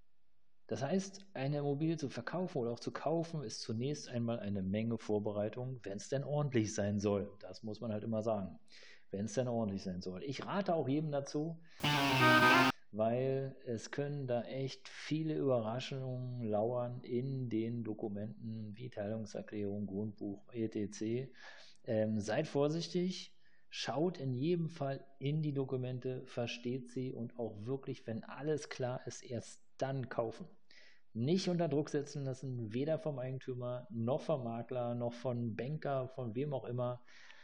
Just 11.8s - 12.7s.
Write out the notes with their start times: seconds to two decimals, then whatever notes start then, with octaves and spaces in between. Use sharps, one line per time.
11.84 D3
11.97 C#3
12.09 C3
12.20 B2 D#4
12.40 B2 D#4
12.50 C3 F4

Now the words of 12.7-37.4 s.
weil es können da echt viele Überraschungen lauern in den Dokumenten wie Teilungserklärung, Grundbuch, etc. Ähm, seid vorsichtig. Schaut in jedem Fall in die Dokumente, versteht sie und auch wirklich, wenn alles klar ist, erst dann kaufen nicht unter Druck setzen lassen, weder vom Eigentümer noch vom Makler noch von Banker, von wem auch immer.